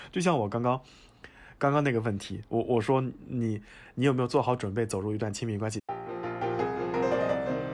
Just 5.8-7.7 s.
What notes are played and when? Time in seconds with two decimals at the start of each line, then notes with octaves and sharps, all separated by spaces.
5.89 A#1 G4
6.06 A#2 F3
6.23 A#1 F4
6.41 A#2 F3 G4
6.59 C2 G#4
6.76 A#2 F3
6.94 C2 A#4
7.02 C5
7.11 A#2 F3 D5
7.20 D#5
7.29 C2 D5
7.46 C3 D#3 C5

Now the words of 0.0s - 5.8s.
就像我刚刚刚刚那个问题，我我说你你有没有做好准备走入一段亲密关系？